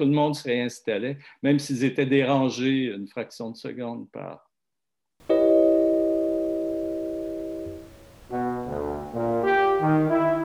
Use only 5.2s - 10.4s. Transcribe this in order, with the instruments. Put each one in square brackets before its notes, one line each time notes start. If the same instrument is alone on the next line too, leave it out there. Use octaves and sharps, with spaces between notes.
[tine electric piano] E4 G4 B4 C#5 D#5
[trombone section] B2
D2
A#2
G4
D#3
E4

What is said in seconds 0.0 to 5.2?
le monde se réinstallait, même s'ils étaient dérangés une fraction de seconde par,